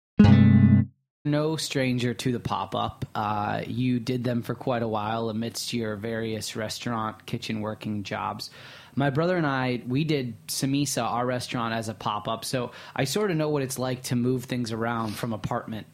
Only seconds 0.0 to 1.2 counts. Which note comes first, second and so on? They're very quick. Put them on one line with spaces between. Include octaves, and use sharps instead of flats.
G#3 G2 C3 A3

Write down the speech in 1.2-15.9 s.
no stranger to the pop up. Uh, you did them for quite a while amidst your various restaurant kitchen working jobs. My brother and I, we did Samesa, our restaurant, as a pop up. So I sort of know what it's like to move things around from apartment